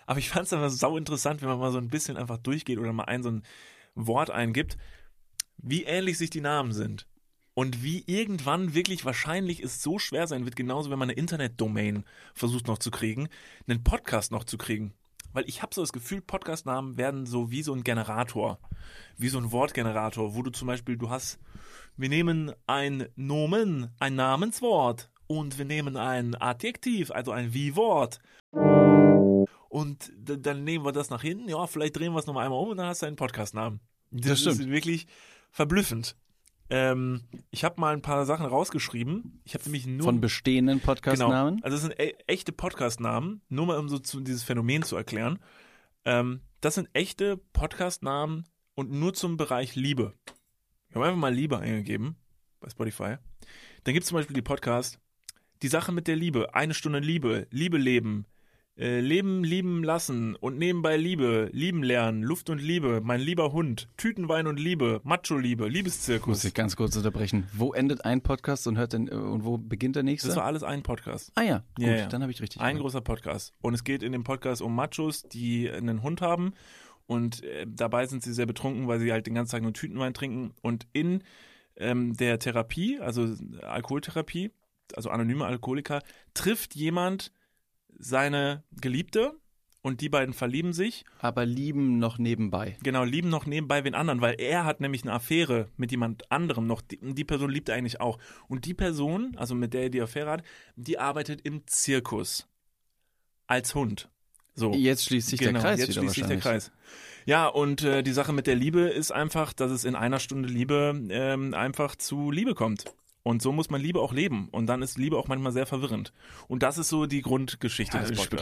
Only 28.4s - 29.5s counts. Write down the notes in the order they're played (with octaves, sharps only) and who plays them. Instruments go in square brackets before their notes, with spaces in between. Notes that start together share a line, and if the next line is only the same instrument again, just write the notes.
[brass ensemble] G2 D3 D#3 D4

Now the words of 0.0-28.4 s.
Aber ich fand es einfach sau interessant, wenn man mal so ein bisschen einfach durchgeht oder mal ein so ein Wort eingibt, wie ähnlich sich die Namen sind. Und wie irgendwann wirklich wahrscheinlich es so schwer sein wird, genauso wenn man eine Internetdomain versucht noch zu kriegen, einen Podcast noch zu kriegen. Weil ich habe so das Gefühl, Podcastnamen werden so wie so ein Generator, wie so ein Wortgenerator, wo du zum Beispiel, du hast, wir nehmen ein Nomen, ein Namenswort und wir nehmen ein Adjektiv, also ein Wie-Wort